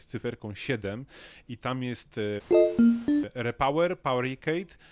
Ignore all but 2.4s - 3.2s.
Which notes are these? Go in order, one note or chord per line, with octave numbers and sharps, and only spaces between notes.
F4 A4 D#5
A#3
D4